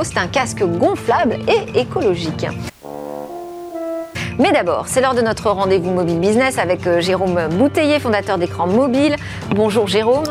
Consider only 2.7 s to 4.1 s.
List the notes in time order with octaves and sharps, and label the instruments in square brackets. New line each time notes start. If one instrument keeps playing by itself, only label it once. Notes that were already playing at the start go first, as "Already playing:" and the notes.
[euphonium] D2
F4
E4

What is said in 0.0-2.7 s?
C'est un casque gonflable et écologique.